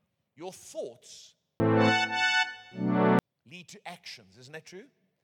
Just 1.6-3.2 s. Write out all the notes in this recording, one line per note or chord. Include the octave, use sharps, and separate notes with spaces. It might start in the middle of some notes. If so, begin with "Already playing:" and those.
Already playing: A2 E3 A3 C4
F#5 A5
F#5 A5
B2 F#3 A3 D4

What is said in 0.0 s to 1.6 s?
Your thoughts